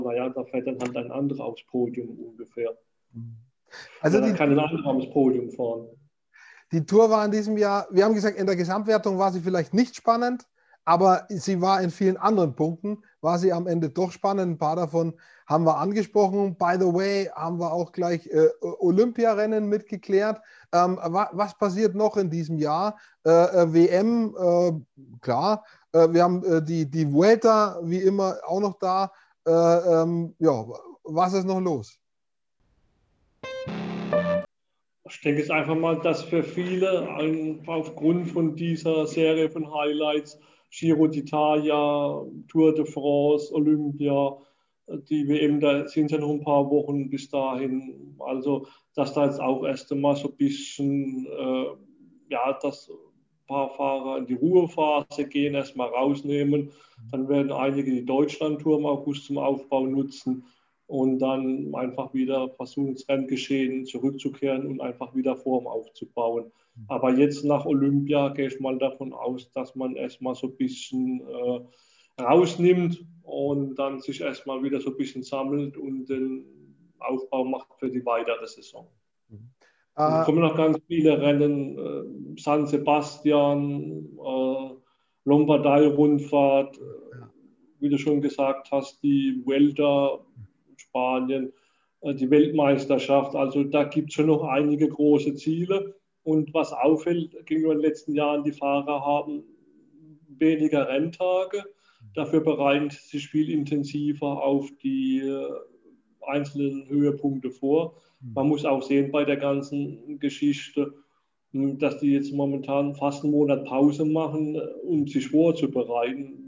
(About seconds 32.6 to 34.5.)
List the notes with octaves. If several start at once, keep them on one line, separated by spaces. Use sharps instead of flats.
C5
F3 G#3
F2 D5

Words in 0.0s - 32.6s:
naja, da fährt dann halt ein anderer aufs Podium ungefähr. Also die, kann ein anderer aufs Podium fahren. Die Tour war in diesem Jahr, wir haben gesagt, in der Gesamtwertung war sie vielleicht nicht spannend, aber sie war in vielen anderen Punkten, war sie am Ende doch spannend. Ein paar davon haben wir angesprochen. By the way, haben wir auch gleich äh, Olympiarennen mitgeklärt. Ähm, wa was passiert noch in diesem Jahr? Äh, äh WM, äh, klar. Äh, wir haben äh, die, die Vuelta, wie immer, auch noch da. Ähm, ja, was ist noch los?